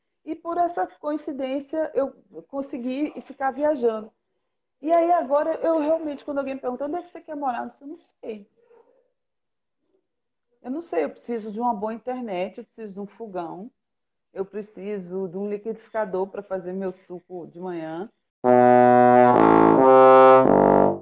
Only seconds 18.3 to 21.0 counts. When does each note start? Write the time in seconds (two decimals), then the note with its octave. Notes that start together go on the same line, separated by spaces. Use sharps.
18.45 B2
19.34 A1
19.78 C3
20.44 G1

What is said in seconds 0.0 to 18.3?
E por essa coincidência eu consegui ficar viajando. E aí agora eu realmente, quando alguém pergunta onde é que você quer morar, eu, disse, eu não sei. Eu não sei, eu preciso de uma boa internet, eu preciso de um fogão, eu preciso de um liquidificador para fazer meu suco de manhã,